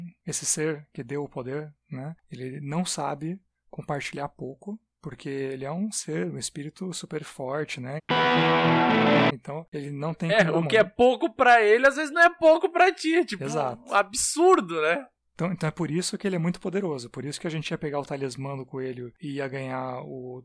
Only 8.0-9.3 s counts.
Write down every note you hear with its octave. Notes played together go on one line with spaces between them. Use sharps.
E3 B3 B4
E3
B2
A3
D4
E3 C#4 E4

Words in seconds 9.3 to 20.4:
Então ele não tem É, o que é pouco pra ele, às vezes não é pouco pra ti. É tipo Exato. um absurdo, né? Então, então é por isso que ele é muito poderoso. Por isso que a gente ia pegar o talismã do coelho e ia ganhar o